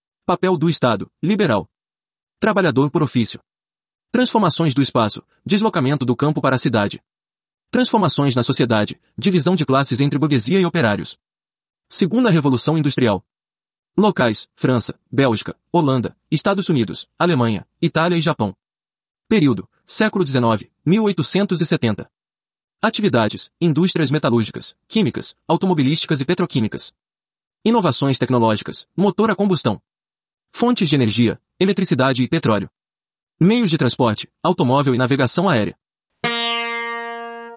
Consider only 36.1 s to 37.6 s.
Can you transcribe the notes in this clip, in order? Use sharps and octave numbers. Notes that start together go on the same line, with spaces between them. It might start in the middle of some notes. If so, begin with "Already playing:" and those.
A#3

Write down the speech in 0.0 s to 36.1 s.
Papel do Estado, liberal. Trabalhador por ofício. Transformações do espaço, deslocamento do campo para a cidade. Transformações na sociedade, divisão de classes entre burguesia e operários. Segunda Revolução Industrial. Locais, França, Bélgica, Holanda, Estados Unidos, Alemanha, Itália e Japão. Período, Século XIX, 1870. Atividades, indústrias metalúrgicas, químicas, automobilísticas e petroquímicas. Inovações tecnológicas, motor a combustão. Fontes de energia, eletricidade e petróleo. Meios de transporte, automóvel e navegação aérea.